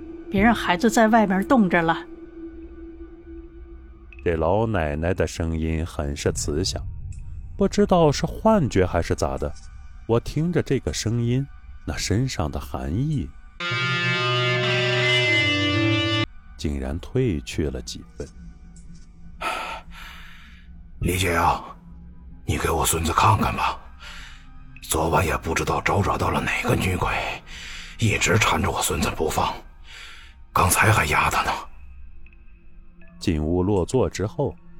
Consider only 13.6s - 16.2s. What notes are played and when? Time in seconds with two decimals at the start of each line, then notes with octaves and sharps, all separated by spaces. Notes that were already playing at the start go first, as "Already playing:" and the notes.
Already playing: F3
13.71 B2
13.75 C3
13.99 B2
14.64 A3
14.68 G3
14.96 C4
15.02 D4
15.27 A2
15.38 G2
15.72 A2
15.97 G2
16.08 A2